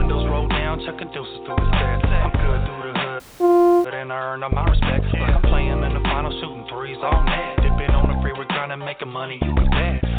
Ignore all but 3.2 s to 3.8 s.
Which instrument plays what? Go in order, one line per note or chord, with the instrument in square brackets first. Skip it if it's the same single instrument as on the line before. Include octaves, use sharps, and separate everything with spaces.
[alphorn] F4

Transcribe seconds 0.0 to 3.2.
Windows roll down, chucking deuces through the steps. I'm good through the